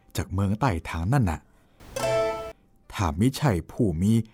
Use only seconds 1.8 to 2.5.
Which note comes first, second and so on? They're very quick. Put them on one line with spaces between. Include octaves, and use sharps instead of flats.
C5 A4 E4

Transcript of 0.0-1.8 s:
จากเมืองใต้ทางนั่นน่ะ